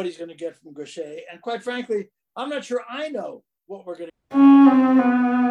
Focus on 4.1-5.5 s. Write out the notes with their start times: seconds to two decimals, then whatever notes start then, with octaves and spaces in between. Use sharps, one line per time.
4.33 C#4
4.66 C4
4.99 B3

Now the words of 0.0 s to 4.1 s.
he's going to get from Gausha. And quite frankly, I'm not sure I know what we're going